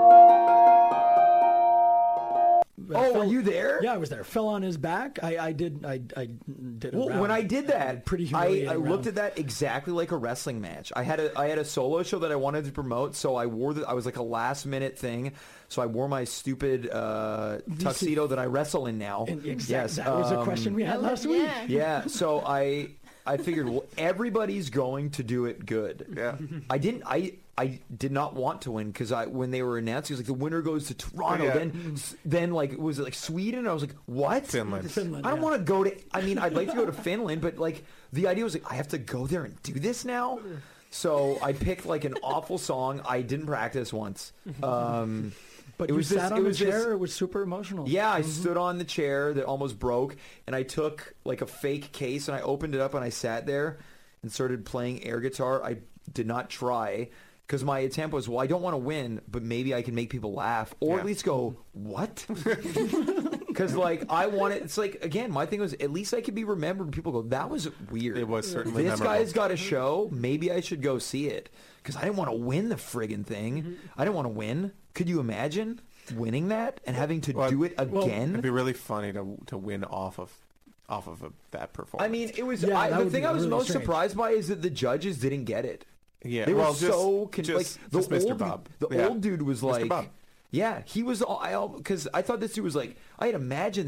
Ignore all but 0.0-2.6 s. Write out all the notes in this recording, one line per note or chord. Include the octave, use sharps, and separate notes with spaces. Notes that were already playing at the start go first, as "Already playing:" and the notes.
Already playing: A#3 F4 C#5
F5 G#5
G5 A#5
F5 G#5
F5 G#5
D#5 G5
D#5 G5
G5 A#5
F5 G#5
D#5 G5 G#5